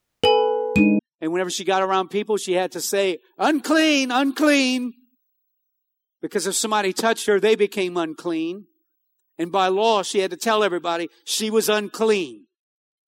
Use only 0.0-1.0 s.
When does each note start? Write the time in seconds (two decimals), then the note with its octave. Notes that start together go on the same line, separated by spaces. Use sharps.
0.24 A4 B4 G#5
0.76 G#3 D4 D#4 D#7